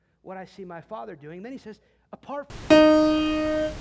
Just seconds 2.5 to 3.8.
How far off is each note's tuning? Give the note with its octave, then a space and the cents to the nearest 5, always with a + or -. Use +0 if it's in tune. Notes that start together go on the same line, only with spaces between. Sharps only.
D#4 -15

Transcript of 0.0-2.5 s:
what I see my Father doing. Then he says, apart